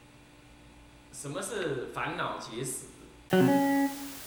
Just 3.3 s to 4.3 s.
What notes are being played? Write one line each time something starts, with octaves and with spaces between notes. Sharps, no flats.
F#3
C3
C#4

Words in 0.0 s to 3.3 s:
什么是烦恼结死？